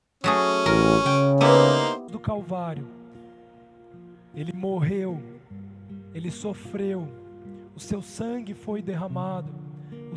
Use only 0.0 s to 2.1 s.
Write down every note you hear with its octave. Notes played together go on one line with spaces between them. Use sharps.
F#3 A3 C#4 G#4
A1 A#4
C#3 G5
A#3 B3 D#4 E4 G4 C5